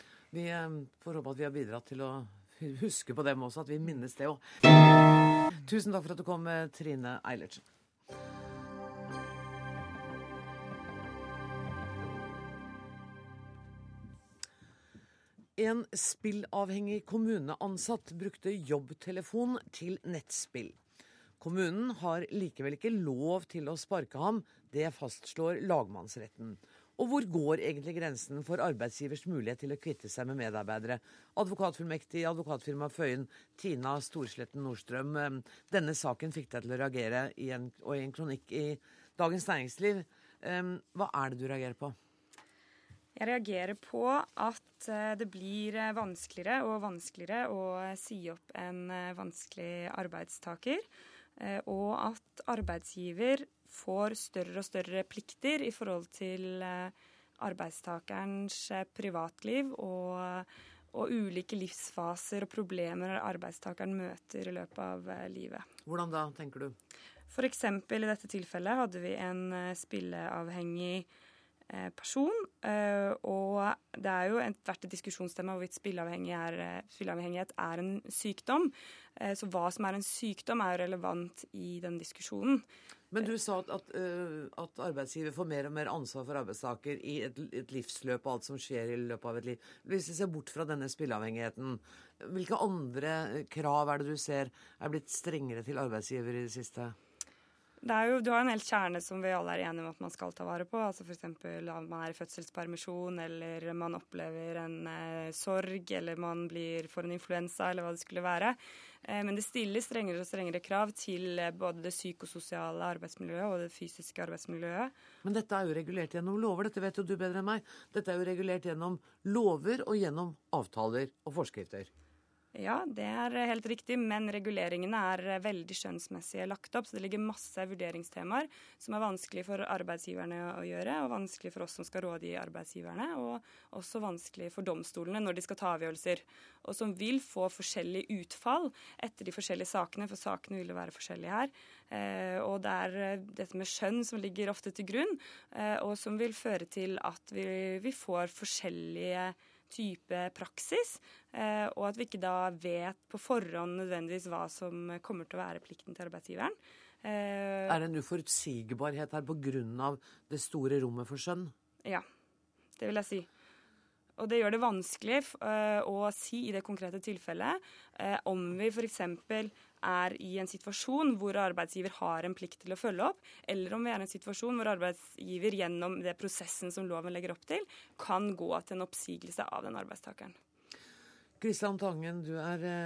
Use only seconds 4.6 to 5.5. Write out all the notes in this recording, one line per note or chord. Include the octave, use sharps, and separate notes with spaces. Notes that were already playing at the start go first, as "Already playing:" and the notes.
D#3 E5 A5